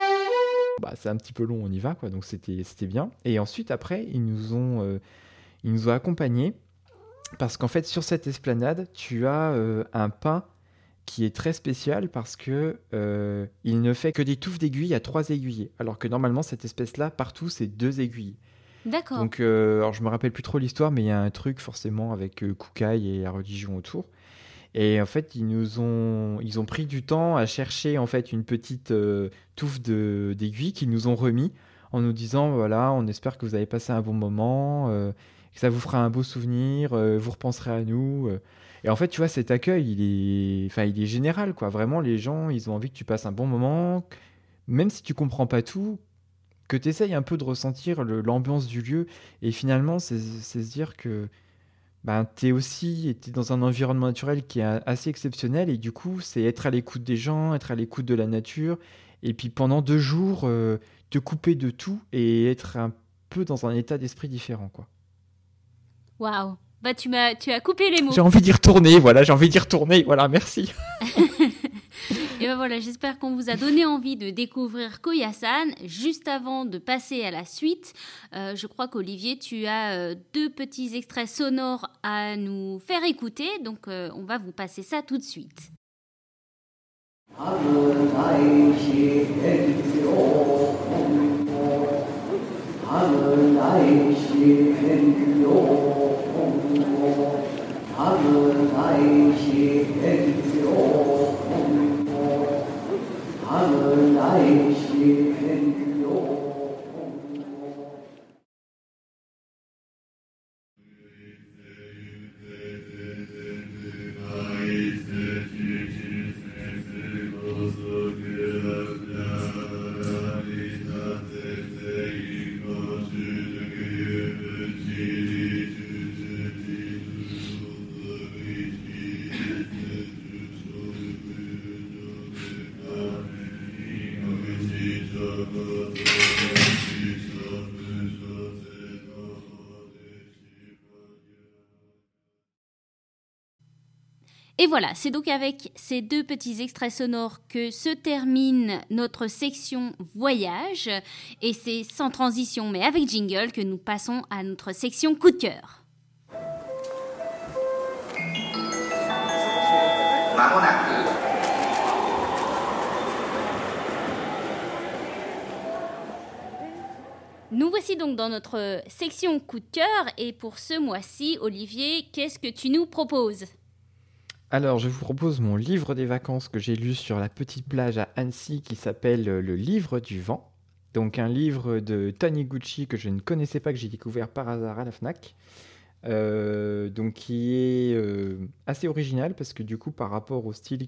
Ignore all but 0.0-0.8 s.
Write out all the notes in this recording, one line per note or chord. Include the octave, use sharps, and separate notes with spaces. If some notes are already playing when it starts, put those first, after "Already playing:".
Already playing: G4
B4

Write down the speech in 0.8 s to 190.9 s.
bah c'est un petit peu long, on y va quoi. Donc c'était c'était bien. Et ensuite après ils nous ont ils nous ont accompagnés parce qu'en fait sur cette esplanade tu as un pain qui est très spécial parce que il ne fait que des touffes d'aiguilles à trois aiguillés, alors que normalement cette espèce là partout c'est deux aiguilles. D'accord. Donc, alors je me rappelle plus trop l'histoire, mais il y a un truc forcément avec Kukai et la religion autour. Et en fait, ils nous ont, ils ont pris du temps à chercher en fait une petite euh, touffe de d'aiguilles qu'ils nous ont remis en nous disant voilà, on espère que vous avez passé un bon moment, euh, que ça vous fera un beau souvenir, euh, vous repenserez à nous. Et en fait, tu vois, cet accueil, il est, enfin, il est général quoi. Vraiment, les gens, ils ont envie que tu passes un bon moment, même si tu comprends pas tout. que tu essayes un peu de ressentir l'ambiance du lieu. Et finalement, c'est se dire que ben, tu es aussi es dans un environnement naturel qui est assez exceptionnel. Et du coup, c'est être à l'écoute des gens, être à l'écoute de la nature. Et puis pendant deux jours, euh, te couper de tout et être un peu dans un état d'esprit différent. quoi. Waouh bah tu m'as tu as coupé les mots. J'ai envie d'y retourner, voilà, j'ai envie d'y retourner, voilà, merci. Ben voilà, j'espère qu'on vous a donné envie de découvrir Koyasan. Juste avant de passer à la suite, euh, je crois qu'Olivier, tu as euh, deux petits extraits sonores à nous faire écouter, donc euh, on va vous passer ça tout de suite. alle Leichen los. Et voilà, c'est donc avec ces deux petits extraits sonores que se termine notre section voyage. Et c'est sans transition, mais avec jingle, que nous passons à notre section coup de cœur. Nous voici donc dans notre section coup de cœur et pour ce mois-ci, Olivier, qu'est-ce que tu nous proposes? Alors, je vous propose mon livre des vacances que j'ai lu sur la petite plage à Annecy qui s'appelle Le livre du vent. Donc, un livre de Taniguchi que je ne connaissais pas, que j'ai découvert par hasard à la Fnac. Euh, donc, qui est euh, assez original parce que, du coup, par rapport au style